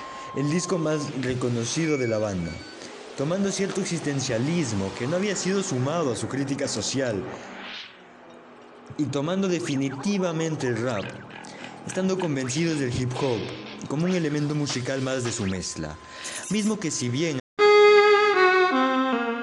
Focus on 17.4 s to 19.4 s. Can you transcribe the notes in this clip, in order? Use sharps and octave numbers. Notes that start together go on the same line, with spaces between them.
G#4
F#4
C4
A#3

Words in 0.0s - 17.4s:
el disco más reconocido de la banda, tomando cierto existencialismo que no había sido sumado a su crítica social y tomando definitivamente el rap, estando convencidos del hip hop como un elemento musical más de su mezcla, mismo que si bien